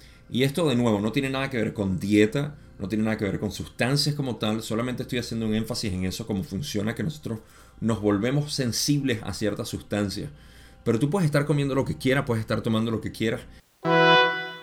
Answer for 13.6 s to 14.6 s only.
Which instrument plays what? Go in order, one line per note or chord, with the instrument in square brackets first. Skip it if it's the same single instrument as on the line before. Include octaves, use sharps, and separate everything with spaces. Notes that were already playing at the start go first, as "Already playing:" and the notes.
[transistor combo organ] E3 [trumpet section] F#4 B4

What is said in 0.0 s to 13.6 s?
y esto de nuevo no tiene nada que ver con dieta, no tiene nada que ver con sustancias como tal, solamente estoy haciendo un énfasis en eso, cómo funciona, que nosotros nos volvemos sensibles a ciertas sustancias. Pero tú puedes estar comiendo lo que quieras, puedes estar tomando lo que quieras